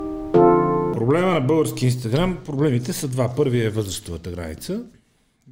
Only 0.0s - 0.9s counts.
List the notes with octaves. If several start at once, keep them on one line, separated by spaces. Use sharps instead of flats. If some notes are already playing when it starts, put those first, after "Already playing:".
Already playing: D#4 G4
D3 F3 C4 F4 A4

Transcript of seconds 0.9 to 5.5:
Проблема на български инстаграм, проблемите са два. Първият е възрастовата граница